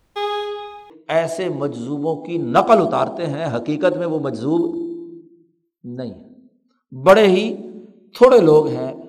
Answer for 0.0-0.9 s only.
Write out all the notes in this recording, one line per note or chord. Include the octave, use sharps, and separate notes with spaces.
G#4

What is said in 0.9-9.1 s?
ایسے مجزوبوں کی نقل اتارتے ہیں، حقیقت میں وہ مجزوب نہیں بڑے ہی تھوڑے لوگ ہیں